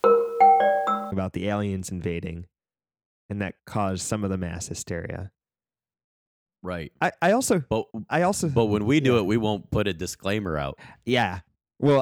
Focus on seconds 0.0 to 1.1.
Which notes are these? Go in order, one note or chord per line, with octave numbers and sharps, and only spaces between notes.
A#4
G5
D5
E6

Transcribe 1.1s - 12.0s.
about the aliens invading, and that caused some of the mass hysteria. Right. I, I also But I also but when we do Yeah. it, we won't put a disclaimer out. Yeah. Well,